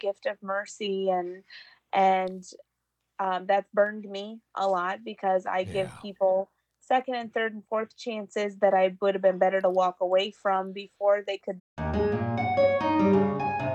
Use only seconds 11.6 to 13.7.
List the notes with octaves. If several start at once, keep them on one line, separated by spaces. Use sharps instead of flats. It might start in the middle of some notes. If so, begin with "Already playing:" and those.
D#2
G#3
A#2
F#5
C#5
D#4
G3
C#3
G#5
C3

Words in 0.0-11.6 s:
gift of mercy," and and um, that's burned me a lot because I give people second and third and fourth chances that I would have been better to walk away from before they could